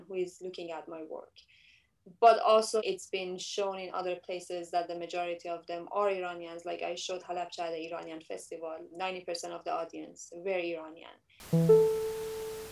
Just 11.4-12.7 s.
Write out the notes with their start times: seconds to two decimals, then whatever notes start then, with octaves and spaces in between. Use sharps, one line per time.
11.53 E3
11.69 A4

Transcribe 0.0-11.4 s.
who is looking at my work but also it's been shown in other places that the majority of them are Iranians. Like I showed Halabja at the Iranian festival, 90% of the audience were Iranian.